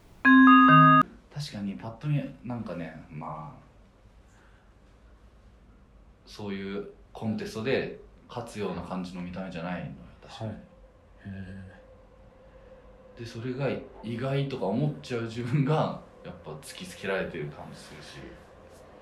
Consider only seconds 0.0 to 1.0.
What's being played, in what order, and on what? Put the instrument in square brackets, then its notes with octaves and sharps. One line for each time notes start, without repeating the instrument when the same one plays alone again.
[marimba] C4 [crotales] G#6
[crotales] D#6
[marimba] D#3 [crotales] D#6